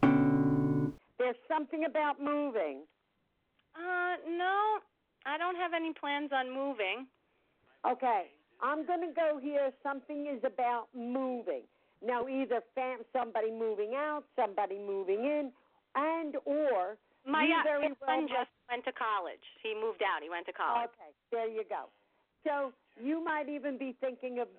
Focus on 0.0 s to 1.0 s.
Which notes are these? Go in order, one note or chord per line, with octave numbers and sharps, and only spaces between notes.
B2 D3 C#4 G5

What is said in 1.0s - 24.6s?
There's something about moving. Uh, no, I don't have any plans on moving. Okay, I'm going to go here. Something is about moving. Now, either fam- somebody moving out, somebody moving in, and or My, uh, very my well son just went to college. He moved out. He went to college. Okay, there you go. So you might even be thinking of